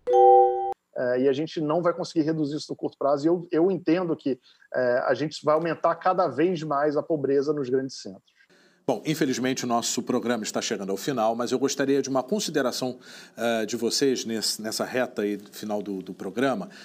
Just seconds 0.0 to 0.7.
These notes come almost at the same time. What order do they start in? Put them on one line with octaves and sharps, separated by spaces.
B4 F#4 G5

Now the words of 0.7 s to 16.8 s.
É, e a gente não vai conseguir reduzir isso no curto prazo. E eu, eu entendo que é, a gente vai aumentar cada vez mais a pobreza nos grandes centros. Bom, infelizmente o nosso programa está chegando ao final, mas eu gostaria de uma consideração uh, de vocês nesse, nessa reta aí final do, do programa,